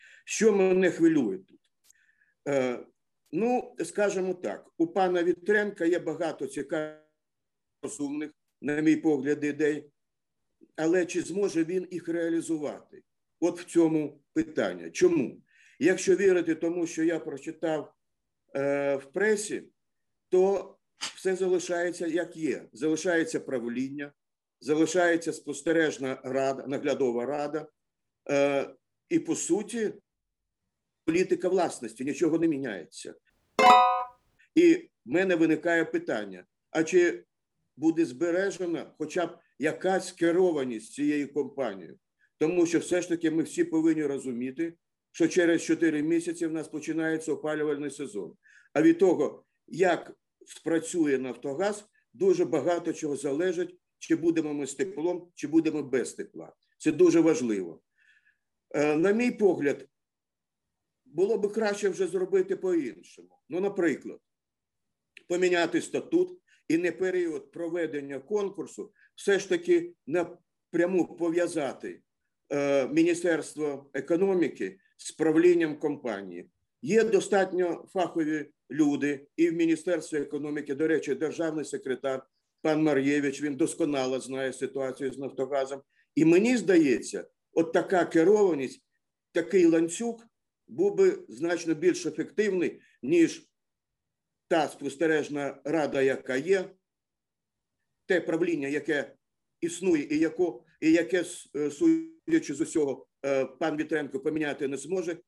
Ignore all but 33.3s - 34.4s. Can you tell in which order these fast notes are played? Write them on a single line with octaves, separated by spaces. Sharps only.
C5 F#5 B5 D#6